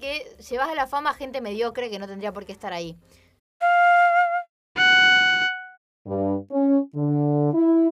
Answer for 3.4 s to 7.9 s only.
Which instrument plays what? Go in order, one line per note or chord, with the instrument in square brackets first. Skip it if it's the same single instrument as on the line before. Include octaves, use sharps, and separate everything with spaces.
[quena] F5
[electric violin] F#5
[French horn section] G2
C#4
D3
E4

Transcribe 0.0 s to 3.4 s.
que llevas a la fama a gente mediocre que no tendría por qué estar ahí.